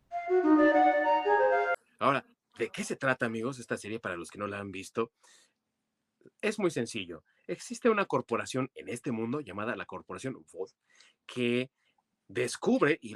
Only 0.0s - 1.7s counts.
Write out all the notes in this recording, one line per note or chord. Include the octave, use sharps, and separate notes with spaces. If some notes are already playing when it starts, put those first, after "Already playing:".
F5
F#4
D#4
D5
F#5
D5
A#5
G#4
C5
F5